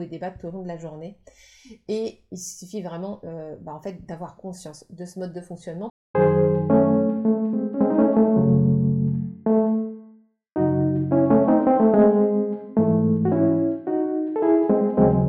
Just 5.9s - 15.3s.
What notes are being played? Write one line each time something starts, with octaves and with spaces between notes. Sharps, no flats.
F#2 D#3 F#3 G#4 C5
A3 C#4
A3
G#3 C4
C#4
G#3 C4
D#4
A3 C#4
A3
F#2 C#3 F#3
A3
F#2 C#3 F#3 D#4 F#4
C#4 E4
A3 C#4
C4 D#4
C4
A3
G#3 C4
G#2 E3 G#3 A3
F#4
C#4 E4
D#4 F#4
A4
E4 G#4
G#3 C4
D#2 C#3 F#3 G#3 C4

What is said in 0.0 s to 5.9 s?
et des bas tout au long de la journée. Et il suffit vraiment euh, bah, en fait d'avoir conscience de ce mode de fonctionnement